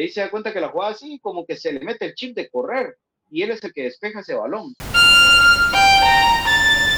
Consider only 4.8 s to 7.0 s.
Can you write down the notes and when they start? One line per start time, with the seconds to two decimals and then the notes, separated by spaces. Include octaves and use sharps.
4.94 F6
5.73 G5
6.04 A#5
6.47 A6